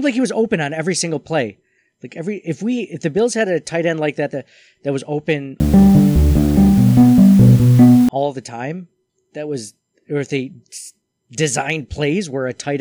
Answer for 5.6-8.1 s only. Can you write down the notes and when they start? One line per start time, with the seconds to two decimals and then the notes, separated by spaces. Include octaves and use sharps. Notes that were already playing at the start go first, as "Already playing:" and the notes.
Already playing: D2
5.74 G3
5.95 D3
6.15 D2
6.35 D2
6.57 G3
6.77 B2
6.97 B3
7.18 G3
7.39 B2
7.59 B2
7.79 B3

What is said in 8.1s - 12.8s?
all the time, that was or if they designed plays where a tight